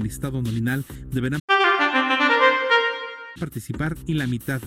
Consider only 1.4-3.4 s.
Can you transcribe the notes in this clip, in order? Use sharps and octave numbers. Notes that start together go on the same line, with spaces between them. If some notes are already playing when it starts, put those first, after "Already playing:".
G4
G4
F4
D4
C4
C4
D4
A#4
C5
A#4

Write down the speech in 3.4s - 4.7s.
participar y la mitad